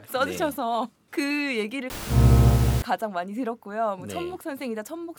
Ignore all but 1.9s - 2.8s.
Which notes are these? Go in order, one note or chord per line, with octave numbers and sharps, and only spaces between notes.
C2 A#2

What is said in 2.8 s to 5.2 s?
가장 많이 들었고요. 뭐 네. 천목 선생이다, 천목